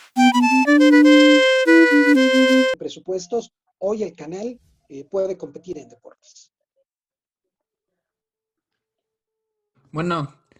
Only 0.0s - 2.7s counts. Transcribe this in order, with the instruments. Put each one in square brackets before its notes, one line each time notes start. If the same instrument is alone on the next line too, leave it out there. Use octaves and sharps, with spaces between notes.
[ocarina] B3 [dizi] G5
[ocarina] B3 [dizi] B5
[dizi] A5
[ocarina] C4
[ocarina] D4 [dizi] D5
[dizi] C5
B4
C5
[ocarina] E4 [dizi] B4
[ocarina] D4
D4
[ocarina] C4 [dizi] C5
[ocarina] C4
C4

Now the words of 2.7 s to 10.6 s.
presupuestos, hoy el canal puede competir en deportes. Bueno,